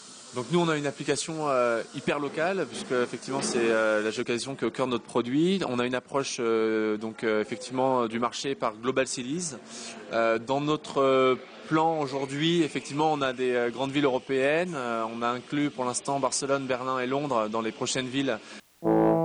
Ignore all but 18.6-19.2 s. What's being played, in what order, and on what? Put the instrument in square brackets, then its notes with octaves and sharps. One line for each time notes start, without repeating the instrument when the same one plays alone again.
[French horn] A2 [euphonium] E3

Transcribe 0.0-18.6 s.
Donc nous on a une application euh, hyper locale puisque effectivement c'est euh, la est au cœur notre produit. On a une approche euh, donc effectivement du marché par Global Cities. dans notre plan aujourd'hui, effectivement, on a des grandes villes européennes. on a inclus pour l'instant Barcelone, Berlin et Londres dans les prochaines villes